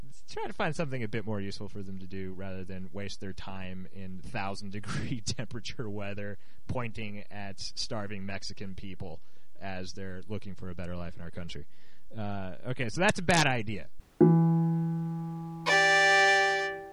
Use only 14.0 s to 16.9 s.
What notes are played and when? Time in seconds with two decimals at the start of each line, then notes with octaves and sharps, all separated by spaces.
14.21 E3
15.67 G4 D5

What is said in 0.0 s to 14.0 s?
try to find something a bit more useful for them to do rather than waste their time in thousand degree temperature weather pointing at starving Mexican people as they're looking for a better life in our country. Uh, okay, so that's a bad idea.